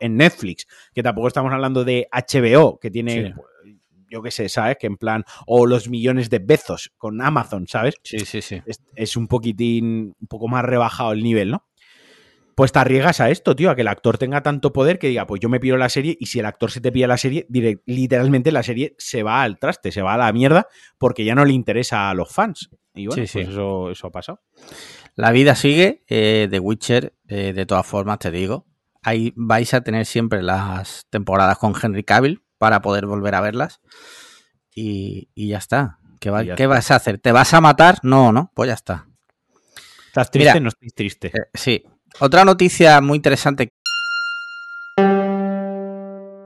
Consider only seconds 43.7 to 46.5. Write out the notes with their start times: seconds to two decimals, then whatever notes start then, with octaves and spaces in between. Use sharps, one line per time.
43.86 F6
44.98 G3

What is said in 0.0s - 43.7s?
en Netflix, que tampoco estamos hablando de HBO, que tiene, Sí. pues, yo qué sé, ¿sabes? Que en plan, o los millones de Bezos con Amazon, ¿sabes? Sí, sí, sí. es, es un poquitín, un poco más rebajado el nivel, ¿no? Pues te arriesgas a esto, tío, a que el actor tenga tanto poder que diga, pues yo me pido la serie y si el actor se te pilla la serie, literalmente la serie se va al traste, se va a la mierda porque ya no le interesa a los fans. Y bueno, Sí, sí. pues eso, eso ha pasado. La vida sigue. eh, The Witcher, eh, de todas formas, te digo. Ahí vais a tener siempre las temporadas con Henry Cavill para poder volver a verlas. Y, y ya está. ¿Qué, va- Y ya qué está. vas a hacer? ¿Te vas a matar? No, no. Pues ya está. ¿Estás triste? Mira. no estoy triste. Eh, sí. Otra noticia muy interesante.